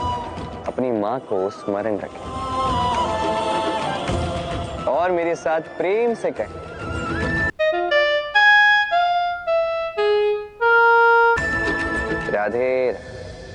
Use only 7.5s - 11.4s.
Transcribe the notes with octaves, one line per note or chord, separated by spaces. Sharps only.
D#5
F4
D5
G#5
F5
E5
G#4
A#4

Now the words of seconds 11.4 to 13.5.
राधे।